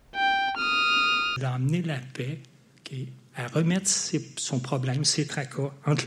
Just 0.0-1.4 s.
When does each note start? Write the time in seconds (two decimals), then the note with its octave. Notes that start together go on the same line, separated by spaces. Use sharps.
0.16 G5
0.57 D#6 F6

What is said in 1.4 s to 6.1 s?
l'a amené la paix à remettre son problème, ses tracas entre